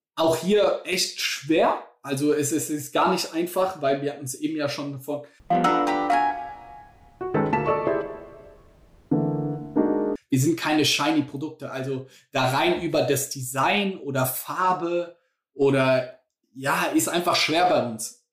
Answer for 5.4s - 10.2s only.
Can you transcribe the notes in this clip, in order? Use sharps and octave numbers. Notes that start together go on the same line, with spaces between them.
F3 G3 B3 F5
D4 F4 A4 B4 F#5 A#5 E6
G4 A#5 B5
F#4 A#4 F5 G#5
F#4
D#3 G#3 C#4 A4 B4
D2 A#3 A5 B6 E7
A4 D5 D#5 C#6
E4 G4 G#4 C5 D5 E5
D3 E3 A3 A#3
G#3 A#3 D4 D#4 F#4 G#4